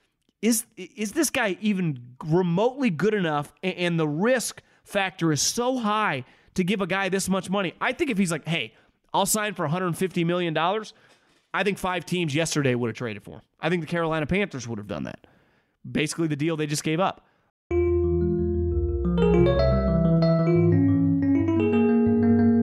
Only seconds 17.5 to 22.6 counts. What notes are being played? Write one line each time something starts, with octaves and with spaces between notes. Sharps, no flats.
E2 F4
E2
E3
G#3
E2
E2
C2
C2
F3
A#4
C2 G#4
C3 F4
C#5
C2 E5
G3
E3
E3
E3 E5
E3
F4
G#2
G2 C#4
E3
G2
G2 C#4
E4
G2
E4
A#3 G#4
A#3 G#4
A#3
G2
A#3
A#3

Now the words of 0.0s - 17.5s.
is is this guy even remotely good enough and the risk factor is so high to give a guy this much money. I think if he's like hey i'll sign for 150 million dollars i think five teams yesterday would have traded for him. I think the carolina panthers would have done that. Basically the deal they just gave up.